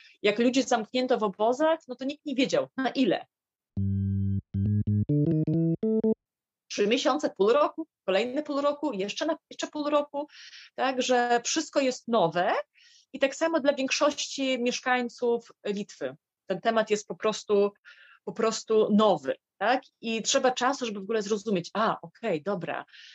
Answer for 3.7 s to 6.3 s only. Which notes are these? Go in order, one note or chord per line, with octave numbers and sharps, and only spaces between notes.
G2
G2
G#2
G#2
D3
E3
D#3
D#3
E3
A3
A3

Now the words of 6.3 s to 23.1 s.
trzy miesiące, pół roku, kolejne pół roku, jeszcze, na, jeszcze pół roku, tak, że wszystko jest nowe i tak samo dla większości mieszkańców Litwy. Ten temat jest po prostu, po prostu nowy tak? I trzeba czasu, żeby w ogóle zrozumieć, a, okej, okay, dobra,